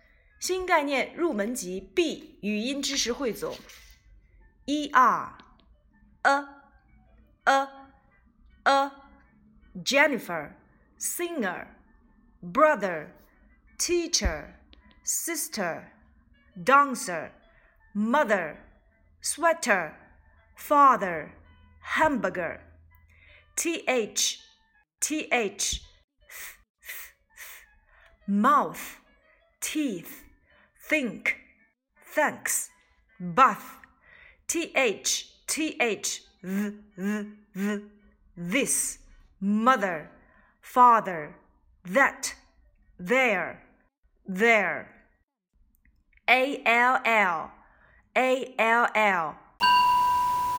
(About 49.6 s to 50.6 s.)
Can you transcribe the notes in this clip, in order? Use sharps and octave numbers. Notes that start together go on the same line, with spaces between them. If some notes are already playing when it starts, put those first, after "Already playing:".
A#5 B5 G6 F7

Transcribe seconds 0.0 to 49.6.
新概念入门级 B 语音知识汇总。E R a a a Jennifer singer brother teacher sister dancer mother sweater father hamburger th th mouth teeth think thanks bath th th th th this mother father that there there a l l a l l